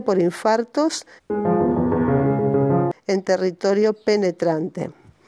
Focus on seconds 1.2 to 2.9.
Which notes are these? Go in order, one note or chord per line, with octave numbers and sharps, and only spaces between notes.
G#3
F3
E2
E2
E2
C#3
G#3
C#3
C#3
F3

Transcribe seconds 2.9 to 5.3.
en territorio penetrante.